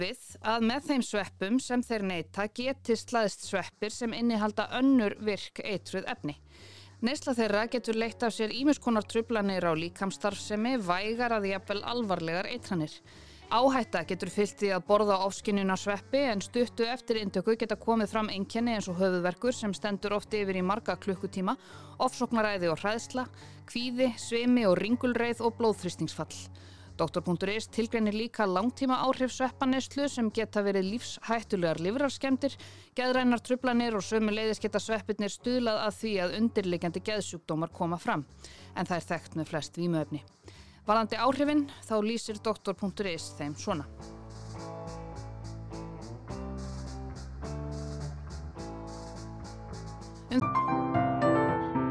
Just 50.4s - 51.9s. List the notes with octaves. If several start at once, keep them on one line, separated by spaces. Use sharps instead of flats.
C2 D6
C6
C3 E3 G5
C2 F5
C3 E3 D5
A4
E2 A4
C3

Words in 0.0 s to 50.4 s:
við að með þeim sveppum sem þeir neyta geti slaðist sveppir sem innihalda önnur virk eitruð efni. Neysla þeirra getur leitt af sér ímiskonar trublanir á líkamstarfsemi, vægar að jafnvel alvarlegar eitranir. Áhætta getur fyllt því að borða ofskinnuna sveppi en stuttu eftir indöku geta komið fram einkenni eins og höfuverkur sem stendur oft yfir í marga klukkutíma, ofsóknaræði og hræðsla, kvíði, svimi og ringulreið og blóðþrýstingsfall. Doktor.is tilgreinir líka langtíma áhrif sveppaneslu sem geta verið lífshættulegar livrarskemdir, geðrænar trublanir og sömu leiðis geta sveppirnir stuðlað að því að undirlegjandi geðsjúkdómar koma fram, en það er þekkt með flest vímuöfni. Valandi áhrifin þá lýsir Doktor.is þeim svona. Um